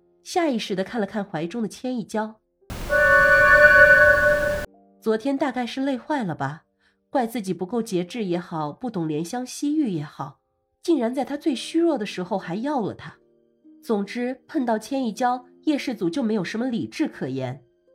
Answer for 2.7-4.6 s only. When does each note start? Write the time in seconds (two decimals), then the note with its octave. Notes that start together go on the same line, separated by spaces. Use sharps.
2.90 C#5 D5 C#6 F#6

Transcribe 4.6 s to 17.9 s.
昨天大概是累坏了吧，怪自己不够节制也好，不懂怜香惜玉也好。竟然在他最虚弱的时候还要了他。总之，碰到千一娇，叶世祖就没有什么理智可言。